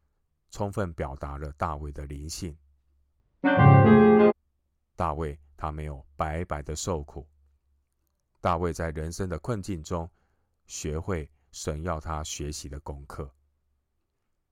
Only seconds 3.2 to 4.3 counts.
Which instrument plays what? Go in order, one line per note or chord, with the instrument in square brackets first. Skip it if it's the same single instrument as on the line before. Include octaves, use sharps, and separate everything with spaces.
[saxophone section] F#3 D4 [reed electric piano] C#4 G6
[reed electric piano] F2 G#2 C#3 [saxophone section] F4 G4 C5
[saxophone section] F3 G4 G#4 [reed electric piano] A3
[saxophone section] F3 G#3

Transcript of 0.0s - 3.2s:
充分表达了大卫的灵性。